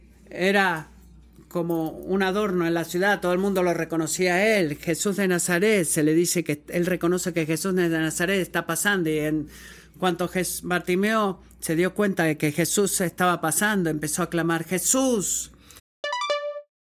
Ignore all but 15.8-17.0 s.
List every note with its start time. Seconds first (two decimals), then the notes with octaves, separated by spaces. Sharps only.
16.04 D5
16.12 B5
16.21 D6
16.30 D5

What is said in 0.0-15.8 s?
era como un adorno en la ciudad, todo el mundo lo reconocía a él. Jesús de Nazaret, se le dice que él reconoce que Jesús de Nazaret está pasando y en cuanto Bartimeo se dio cuenta de que Jesús estaba pasando, empezó a clamar, Jesús,